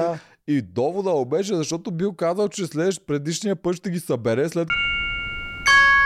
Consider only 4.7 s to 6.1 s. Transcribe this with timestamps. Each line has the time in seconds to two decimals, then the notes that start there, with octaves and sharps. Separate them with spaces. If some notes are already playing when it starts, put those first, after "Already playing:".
Already playing: F6 C#7 F7
5.66 C#6 G#6 C#7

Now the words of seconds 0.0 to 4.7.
Да, И довода беше, защото бил казал, че след предишния път ще ги събере след